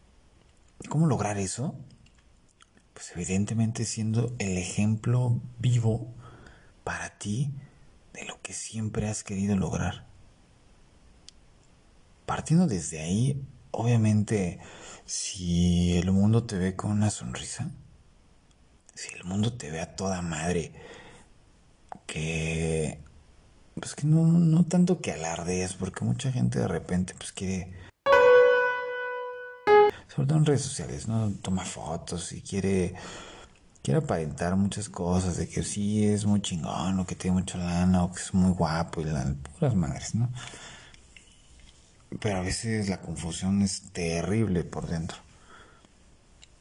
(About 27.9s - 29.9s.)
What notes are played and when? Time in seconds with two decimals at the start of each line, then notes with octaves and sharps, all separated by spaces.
28.06 C#5
28.12 B4
29.67 G#4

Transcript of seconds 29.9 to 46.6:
sobre todo en redes sociales, ¿no? Toma fotos y quiere, quiere aparentar muchas cosas, de que sí es muy chingón, o que tiene mucha lana, o que es muy guapo, y las puras madres, ¿no? Pero a veces la confusión es terrible por dentro.